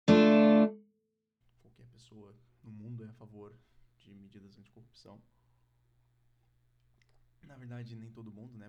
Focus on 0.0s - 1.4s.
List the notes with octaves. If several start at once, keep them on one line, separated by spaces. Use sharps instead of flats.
D3 A3 D4 F4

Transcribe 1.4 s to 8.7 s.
Qualquer pessoa no mundo é a favor de medidas anticorrupção. Na verdade, nem todo mundo, né?